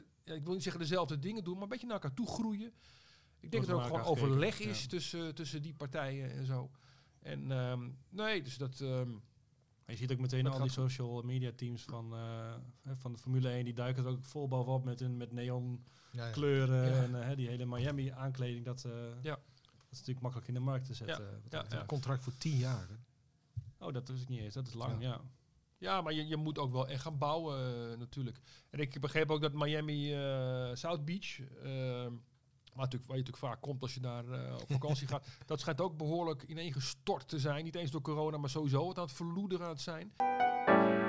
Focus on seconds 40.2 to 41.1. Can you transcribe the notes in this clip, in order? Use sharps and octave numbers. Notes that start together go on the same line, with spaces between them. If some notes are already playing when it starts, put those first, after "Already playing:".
Already playing: B3 G5
F#5
A2 G3 C#4 E4 D5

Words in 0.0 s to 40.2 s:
eh, ik wil niet zeggen dezelfde dingen doen, maar een beetje naar elkaar toe groeien. Ik denk dat er ook gewoon overleg is ja. tussen, tussen die partijen en zo. En ehm, nee, dus dat... ehm, Je ziet ook meteen al die social media teams van, eh, van de Formule 1, die duiken er ook vol bovenop met, hun, met neon Ja, ja. kleuren Ja. en eh, hè, die hele Miami aankleding. Dat, eh, Ja. dat is natuurlijk makkelijk in de markt te zetten. Ja, betreft. Contract voor tien jaar. hè? Oh, dat wist ik niet eens. Dat is lang, Ja. ja. Ja, maar je, je moet ook wel echt gaan bouwen natuurlijk. En ik begreep ook dat Miami eh, South Beach, waar, natuurlijk, waar je natuurlijk vaak komt als je daar eh, op vakantie gaat, dat schijnt ook behoorlijk ineengestort te zijn. Niet eens door corona, maar sowieso het aan het verloederen aan het zijn.